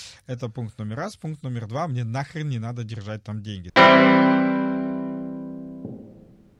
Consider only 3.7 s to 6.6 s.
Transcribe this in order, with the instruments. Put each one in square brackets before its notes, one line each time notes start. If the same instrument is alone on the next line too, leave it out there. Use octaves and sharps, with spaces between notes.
[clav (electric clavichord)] E3 G3 C4 E4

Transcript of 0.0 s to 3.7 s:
Это пункт номер раз. Пункт номер два, мне нахрен не надо держать там деньги.